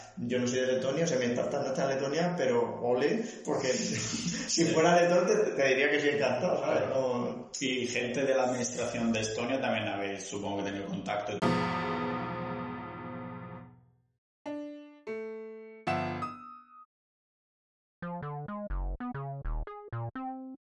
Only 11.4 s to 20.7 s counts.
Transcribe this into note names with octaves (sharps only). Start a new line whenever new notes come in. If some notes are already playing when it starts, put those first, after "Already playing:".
B1 E2 G#2 B2 F3
D4
A3
G1 F3 E5 F#5 E6 E7
D#6
F3
D3
G#3
F#1
B3
C#3
D#1
G#4
A#2
C4